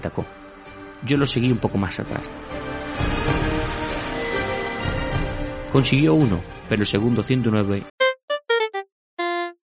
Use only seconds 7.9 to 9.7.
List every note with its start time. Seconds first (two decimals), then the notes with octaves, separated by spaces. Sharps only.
8.00 C5
8.30 D5
8.50 A#4
8.60 A4
8.74 G4
9.19 F4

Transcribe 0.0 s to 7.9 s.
atacó. Yo lo seguí un poco más atrás. Consiguió uno, pero el segundo 109